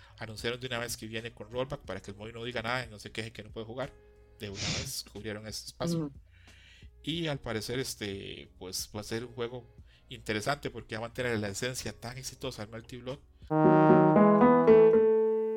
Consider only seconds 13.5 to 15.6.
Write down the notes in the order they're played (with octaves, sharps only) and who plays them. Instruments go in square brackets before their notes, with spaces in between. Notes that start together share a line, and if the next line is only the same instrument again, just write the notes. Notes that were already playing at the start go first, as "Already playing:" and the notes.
Already playing: [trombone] D#3
[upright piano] F#3
F#3
[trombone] E3 [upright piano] G#3
[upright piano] B3
A3
A3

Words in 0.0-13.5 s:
Anunciaron de una vez que viene con rollback para que el móvil no diga nada y no se queje que no puede jugar. De una vez cubrieron este espacio. Y al parecer este pues va a ser un juego interesante porque va a mantener la esencia tan exitosa del Melty Blood